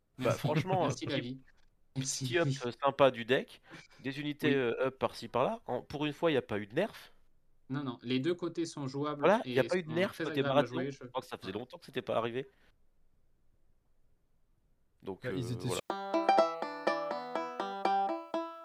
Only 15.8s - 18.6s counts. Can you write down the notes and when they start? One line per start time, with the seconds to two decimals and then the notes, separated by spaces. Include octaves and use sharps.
15.90 G3
16.14 E4
16.29 G5
16.38 E3 E5
16.62 D4
16.87 E3 D5
17.11 B3
17.35 E4
17.60 G3
17.85 G3 G5
18.09 E4
18.34 E4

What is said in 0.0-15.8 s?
Bah, franchement, merci euh, la vie. Merci Petit up euh, sympa du deck, des unités Oui. euh, up par-ci par-là. Pour une fois, il n'y a pas eu de nerf. Non, non, les deux côtés sont jouables. Voilà, il n'y a pas eu de nerf côté Je je- crois que ça faisait longtemps que c'était pas arrivé. Donc, Bah, ils euh, étaient voilà.